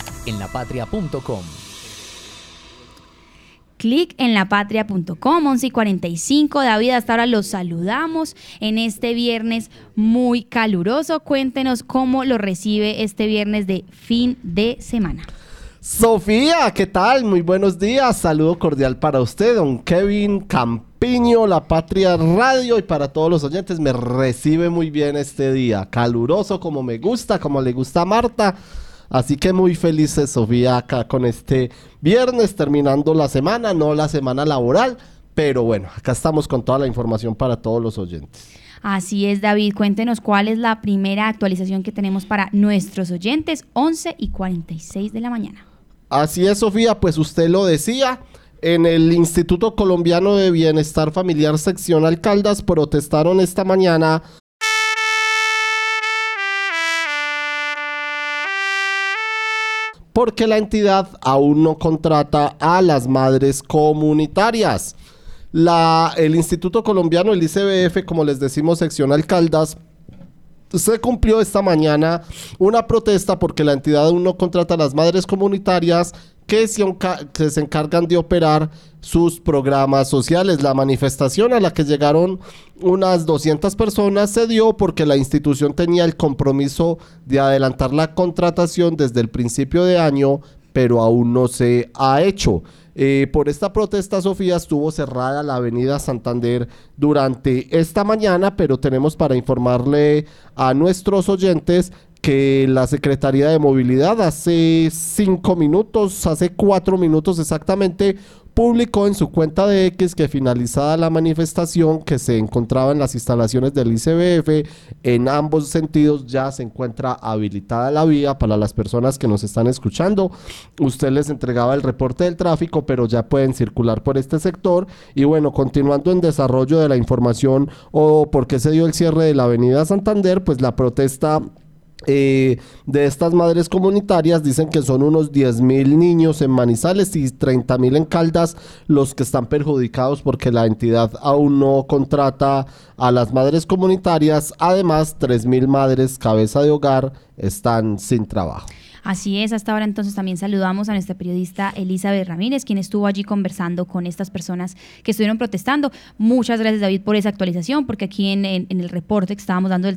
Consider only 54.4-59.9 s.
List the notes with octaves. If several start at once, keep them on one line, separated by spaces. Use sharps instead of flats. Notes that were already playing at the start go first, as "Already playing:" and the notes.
A4
A4
A4
G4
E4
D4
D4
G4
A4